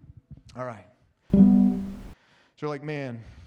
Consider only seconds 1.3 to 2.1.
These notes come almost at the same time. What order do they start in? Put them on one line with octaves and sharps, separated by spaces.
G3 A3 B3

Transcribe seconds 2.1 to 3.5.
So like, man,